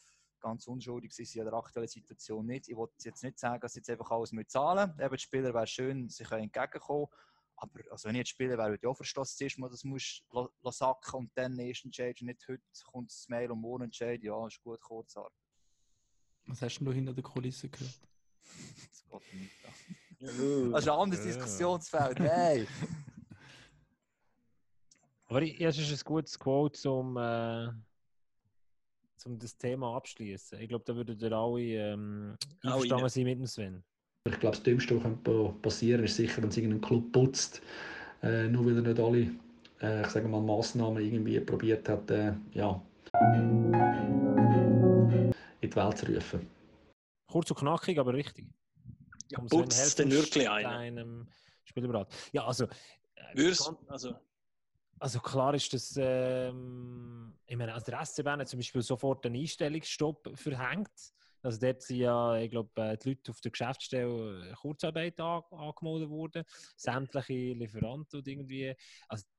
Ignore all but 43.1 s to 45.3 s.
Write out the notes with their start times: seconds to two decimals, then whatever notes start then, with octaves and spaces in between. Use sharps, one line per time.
43.14 F5
43.21 A#2 F#5
43.35 F3 A#3
43.50 A#2
43.64 F3 A#3
43.73 G#5
43.79 C#3 F#5
43.93 G#3 C4
44.09 C#3
44.23 G#3 C4
44.37 A#2 G#5
44.53 F#3 C4
44.67 A#2
44.82 F#3 C4
44.96 A#2
45.11 F#3 C4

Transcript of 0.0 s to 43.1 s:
ganz unschuldig sind sie in der aktuellen Situation nicht. Ich wollte jetzt nicht sagen, dass sie jetzt einfach alles mit zahlen müssen. Eben, die Spieler wäre schön, sie können entgegenkommen. Aber also wenn ich jetzt Spieler wäre, würde ich auch verstehen, dass du das musst la- sacken und dann erst entscheiden. Nicht heute kommt das Mail und morgen entscheiden, ja, ist gut, Kurzarbeit. Was hast denn du hinter der Kulisse gehört? Das geht nicht an. Das ist ein anderes Ja. Diskussionsfeld. Nein! Aber ich- es ist ein gutes Quote, zum, äh, zum das Thema abschließen. Ich glaube, da würden ihr alle ähm, einverstanden sein mit dem Sven. Ich glaube, das Dümmste, was könnte passieren ist sicher, wenn es irgendein Club putzt, äh, nur weil er nicht alle äh, ich sage mal, Massnahmen irgendwie probiert hat, äh, ja,